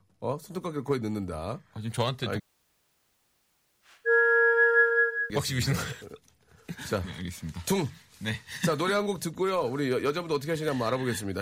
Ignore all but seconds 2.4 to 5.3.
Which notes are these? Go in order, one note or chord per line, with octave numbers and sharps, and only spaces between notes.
A#4 G#6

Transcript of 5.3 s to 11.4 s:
독박 씌우시는 거 자, 알겠습니다. 퉁. 네. 자, 노래 한 곡 듣고요. 우리 여, 여자분들 어떻게 하시냐 한번 알아보겠습니다.